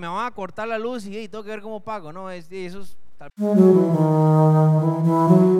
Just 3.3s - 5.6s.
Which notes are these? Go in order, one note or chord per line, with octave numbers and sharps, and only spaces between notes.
G#3
F#3
E3
D#3
E3
E3
F#3